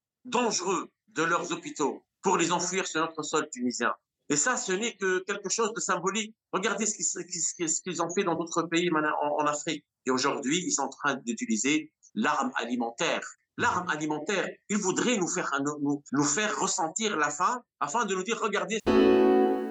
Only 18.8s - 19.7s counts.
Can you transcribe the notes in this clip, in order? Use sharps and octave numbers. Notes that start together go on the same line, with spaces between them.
A3 B3 C#4 E4 F#4 A4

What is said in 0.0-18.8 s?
dangereux de leurs hôpitaux pour les enfuir sur notre sol tunisien. Et ça, ce n'est que quelque chose de symbolique. Regardez ce qu'ils ont fait dans d'autres pays en, en Afrique. Et aujourd'hui, ils sont en train d'utiliser l'arme alimentaire l'arme alimentaire. Il voudrait nous faire nous, nous, faire ressentir la faim afin de nous dire regardez